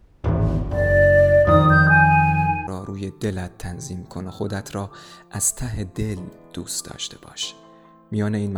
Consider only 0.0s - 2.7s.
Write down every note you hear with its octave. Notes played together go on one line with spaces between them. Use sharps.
D1 G#1 E2
F#1 D5
F2 D#3 D#6
G6
G#5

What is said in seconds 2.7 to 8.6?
را روی دلت تنظیم کن و خودت را از ته دل دوست داشته باش. میان این